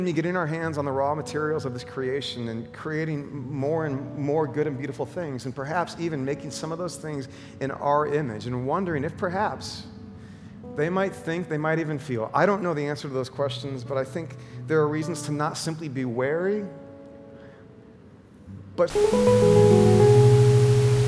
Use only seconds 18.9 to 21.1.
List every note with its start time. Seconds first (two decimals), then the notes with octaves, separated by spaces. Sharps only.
18.95 G#4
19.04 A4
19.12 G#3 B4
19.27 A2 B4
19.42 E3 G#4
19.56 A2 G#4
19.71 G#3 F#4
19.85 A2 F#4
20.00 B2 G#4
20.15 B2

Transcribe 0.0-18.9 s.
me getting our hands on the raw materials of this creation and creating more and more good and beautiful things, and perhaps even making some of those things in our image, and wondering if perhaps they might think, they might even feel. I don't know the answer to those questions, but I think there are reasons to not simply be wary, but